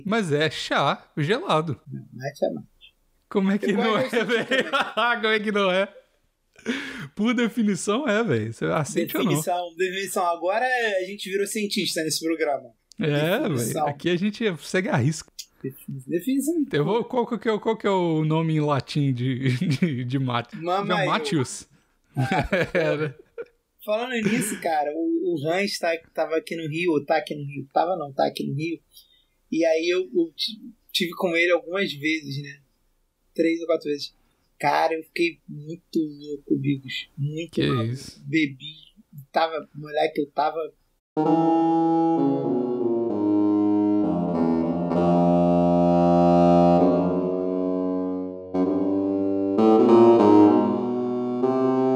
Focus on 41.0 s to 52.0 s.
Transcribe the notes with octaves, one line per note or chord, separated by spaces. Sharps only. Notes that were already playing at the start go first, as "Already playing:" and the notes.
D#3
E3
C#3
A#2
B2
A#2
G#2
F2
F2
E2
F2
E2
F2
F#2
F2
F#2
F#2
G2
A2
B2
A#2
G#2
B2
C3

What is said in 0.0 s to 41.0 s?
Mas é chá gelado. Não, mate é mate. Como é que não é, velho? Como é que não é? Por definição é, velho. Você aceita definição, ou não? Definição. Agora a gente virou cientista nesse programa. É, velho. Aqui a gente segue a risco. Definição. Eu vou, qual, que é, qual que é o nome em latim de, de, de mate? Matius. Era. Falando nisso, cara, o, o Hans tá, tava aqui no Rio, tá aqui no Rio, tava não, tá aqui no Rio. E aí eu, eu tive com ele algumas vezes, né? Três ou quatro vezes. Cara, eu fiquei muito louco, Bigos. Muito que mal. Isso? Bebi. Tava, moleque, eu tava.